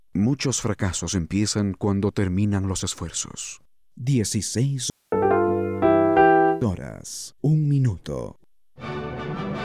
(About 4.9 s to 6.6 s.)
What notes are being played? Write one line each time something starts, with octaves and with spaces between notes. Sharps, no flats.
G2 A4
G4
F4 A4
G2
E3 E4 G4
E3 E4 G4